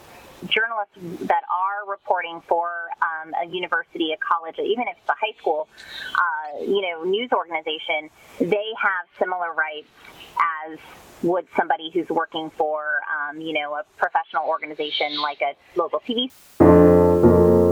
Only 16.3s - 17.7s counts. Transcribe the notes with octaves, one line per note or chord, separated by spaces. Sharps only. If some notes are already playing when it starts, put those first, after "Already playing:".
F2 F3 D4 F4
F2 F3 A#3